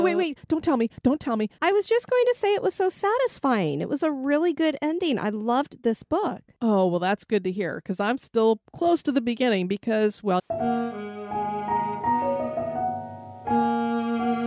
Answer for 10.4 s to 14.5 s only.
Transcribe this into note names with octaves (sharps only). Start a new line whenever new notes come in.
E5
A#3 F#5
G#3
G#5
A#5
B3 A#5
C#5
D#5
E5
F#5
A#3 G#5
F#5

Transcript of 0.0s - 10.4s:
Wait, wait, wait. Don't tell me. Don't tell me. I was just going to say it was so satisfying. It was a really good ending. I loved this book. Oh, well, that's good to hear because I'm still close to the beginning because, well,